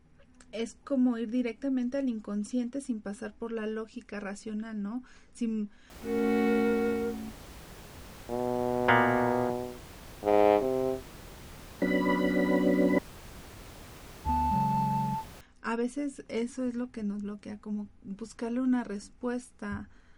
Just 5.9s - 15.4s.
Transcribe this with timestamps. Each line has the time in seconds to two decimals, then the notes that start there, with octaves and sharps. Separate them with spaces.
6.04 A3 C#4 F#4 A#4
8.30 B2
8.88 A#2 A#3 B3
10.24 G#2
10.61 C3
11.82 F#3 B3 C#4 D4 B5
14.26 D2 B3 A5
14.51 C#3 F#3 G#3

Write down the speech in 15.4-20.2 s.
a veces eso es lo que nos bloquea, como buscarle una respuesta